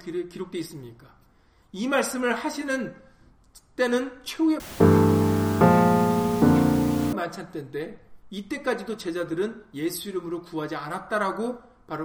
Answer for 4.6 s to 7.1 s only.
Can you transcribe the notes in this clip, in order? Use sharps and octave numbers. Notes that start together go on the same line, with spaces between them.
G2 E3 A3
A#2 F3 G#3
F2 D3 F3 A#3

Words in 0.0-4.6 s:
기록되어 있습니까? 이 말씀을 하시는 때는 최후의